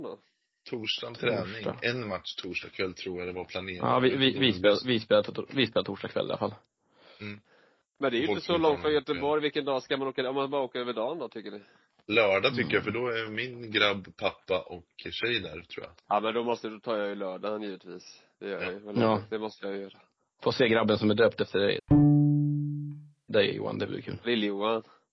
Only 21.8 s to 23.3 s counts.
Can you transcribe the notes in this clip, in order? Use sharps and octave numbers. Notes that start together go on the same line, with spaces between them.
D3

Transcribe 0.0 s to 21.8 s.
då? Torsdag träning. Torsdag. En match torsdag kväll tror jag det var planerat. Ja, vi, vi, vi, spelar, vi, spelar, vi torsdag kväll i alla fall. Men det är ju inte så långt från Göteborg. Vilken dag ska man åka? Om man bara åker över dagen då, tycker ni? Lördag tycker jag, för då är min grabb, pappa och tjej där tror jag. Ja men då måste, då tar jag ju lördagen givetvis. Det gör jag ju. Ja. Det måste jag göra. Få se grabben som är döpt efter dig,